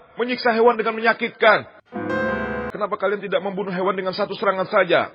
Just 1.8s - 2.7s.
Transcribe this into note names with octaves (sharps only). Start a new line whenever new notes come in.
G#2 F3 G#3 B3
D2 C5
C3 G#3 B3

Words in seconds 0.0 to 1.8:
menyiksa hewan dengan menyakitkan.